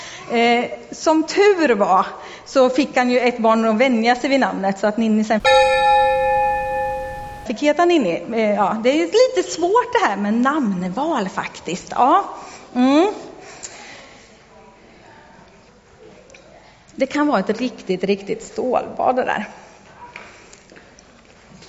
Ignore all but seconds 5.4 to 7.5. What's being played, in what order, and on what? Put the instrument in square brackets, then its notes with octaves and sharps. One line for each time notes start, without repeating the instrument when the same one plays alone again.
[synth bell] C5 G#5 A6 D#7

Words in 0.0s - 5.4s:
Eh, som tur var så fick han ju ett barn att vänja sig vid namnet så att Ninni sen